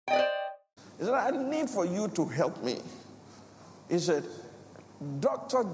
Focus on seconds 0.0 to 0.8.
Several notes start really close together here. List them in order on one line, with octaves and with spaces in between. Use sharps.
G5 D#5 D5 B4 C5